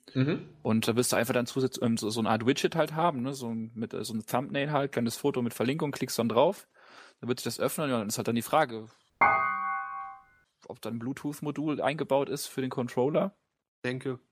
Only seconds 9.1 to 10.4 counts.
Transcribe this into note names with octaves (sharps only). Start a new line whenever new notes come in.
G5 C6 C#6 D#6 F#6 C7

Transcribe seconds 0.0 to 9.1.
Mhm. Und da wirst du einfach dann zusätzlich ähm, so, so eine Art Widget halt haben, ne? so ein, mit äh, so ein Thumbnail halt, kleines Foto mit Verlinkung, klickst dann drauf, dann wird sich das öffnen und dann ist halt dann die Frage,